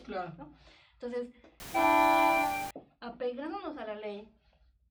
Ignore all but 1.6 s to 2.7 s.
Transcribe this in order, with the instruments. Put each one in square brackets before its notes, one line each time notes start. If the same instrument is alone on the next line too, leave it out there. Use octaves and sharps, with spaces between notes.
[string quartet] D4 [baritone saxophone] E4 [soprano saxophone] G5